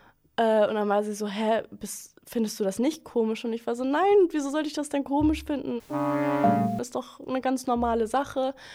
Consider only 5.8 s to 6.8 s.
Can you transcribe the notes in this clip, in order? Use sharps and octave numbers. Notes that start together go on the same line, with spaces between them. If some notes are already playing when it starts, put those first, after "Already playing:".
C#3 D4
A#2 G3 A3 F5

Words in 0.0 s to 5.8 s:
Äh, und dann war sie so, hä, bist, findest du das nicht komisch? Und ich war so, nein, wieso sollte ich das denn komisch finden?